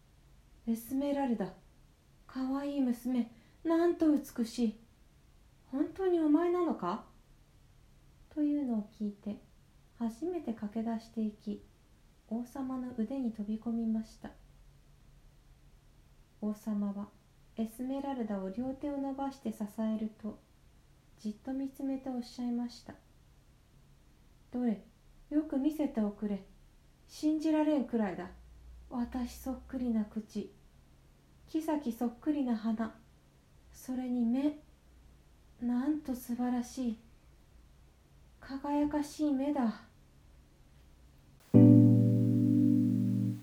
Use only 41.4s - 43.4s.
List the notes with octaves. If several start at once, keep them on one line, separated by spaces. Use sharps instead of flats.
A#2 G3 B3 D4